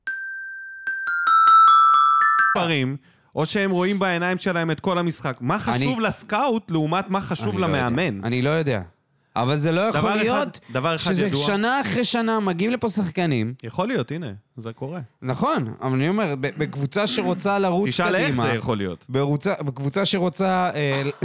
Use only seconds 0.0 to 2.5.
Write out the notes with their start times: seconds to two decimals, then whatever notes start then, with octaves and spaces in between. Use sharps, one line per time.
0.07 G6
0.87 G6
1.07 F6
1.27 E6
1.47 E6
1.68 D6
1.94 D6
2.21 A6
2.39 G6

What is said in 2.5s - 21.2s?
ומספרים, או שהם רואים בעיניים שלהם את כל המשחק? מה חשוב לסקאוט לעומת מה חשוב אני לא יודע. למאמן? אני לא יודע. אבל זה לא יכול דבר אחד- להיות דבר אחד שזה ידוע. שנה אחרי שנה מגיעים לפה שחקנים. יכול להיות, הנה, זה קורה. נכון, אבל אני אומר, בקבוצה שרוצה לרוץ קדימה... תשאל איך זה יכול להיות. ברוצה, בקבוצה שרוצה אה,